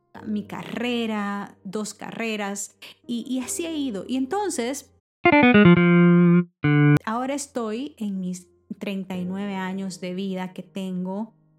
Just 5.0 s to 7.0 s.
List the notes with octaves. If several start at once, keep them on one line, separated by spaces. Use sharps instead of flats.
F4
D4
B3
G#3
F3
F3
D3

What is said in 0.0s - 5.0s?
mi carrera, dos carreras, y, así he ido. Y entonces,